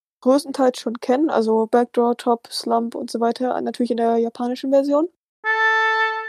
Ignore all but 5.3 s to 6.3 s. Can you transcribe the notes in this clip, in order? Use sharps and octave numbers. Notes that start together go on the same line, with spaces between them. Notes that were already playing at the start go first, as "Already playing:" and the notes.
A4